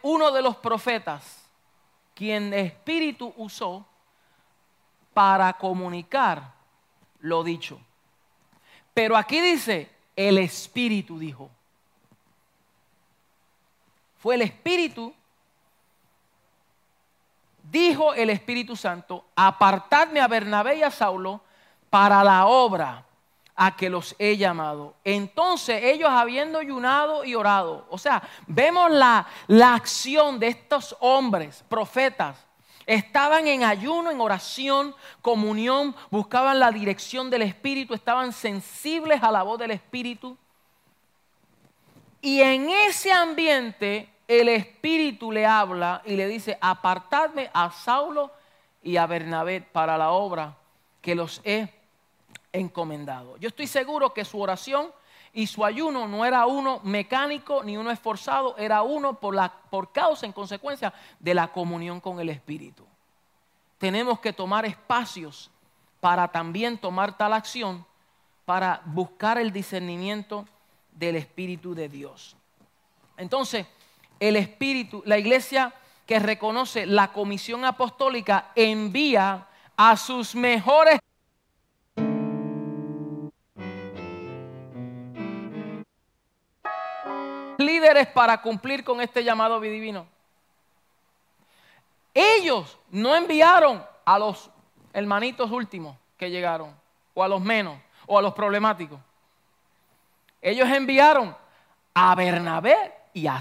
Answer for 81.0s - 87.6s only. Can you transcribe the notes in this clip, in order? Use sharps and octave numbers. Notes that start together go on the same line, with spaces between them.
D3 D#3 A3 C#4
G2 F#3 B4
F2 F4 A4
C3
B2
G3 A3 E4
D#3 G#3 A3
D#5 E5 F#5 G#5 C#6
G3 C#4 B5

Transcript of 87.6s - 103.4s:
líderes para cumplir con este llamado divino. Ellos no enviaron a los hermanitos últimos que llegaron, o a los menos, o a los problemáticos. Ellos enviaron a Bernabé y a